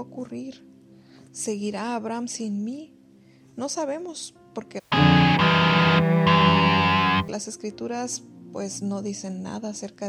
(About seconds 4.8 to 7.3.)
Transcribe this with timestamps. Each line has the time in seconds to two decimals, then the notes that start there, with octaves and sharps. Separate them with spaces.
4.93 F2 D3 F#3 G#4
5.39 F#2 D#3 E3 G3
6.27 F#2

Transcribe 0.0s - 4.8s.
a ocurrir? ¿Seguirá Abraham sin mí? No sabemos, porque